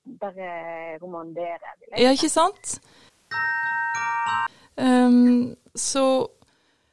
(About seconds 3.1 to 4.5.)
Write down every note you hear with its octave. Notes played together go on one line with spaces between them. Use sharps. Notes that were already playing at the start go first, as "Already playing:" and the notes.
A#5 E6 G6 A#6
A#5 E6 G6
A#5 D6 F6 D7
A5 C6 E6 G6 F7